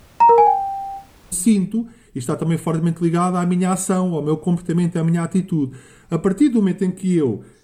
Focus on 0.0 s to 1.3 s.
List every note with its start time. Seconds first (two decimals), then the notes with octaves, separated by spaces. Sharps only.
0.20 A#5
0.29 A#4
0.38 G#5
0.47 G5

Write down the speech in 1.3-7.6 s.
sinto e está também fortemente ligado à minha ação, ao meu comportamento, à minha atitude. A partir do momento em que eu